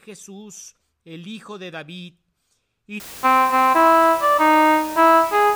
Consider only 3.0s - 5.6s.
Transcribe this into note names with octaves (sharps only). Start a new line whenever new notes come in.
C4
C4
E4
D5
D#4
E4
G#4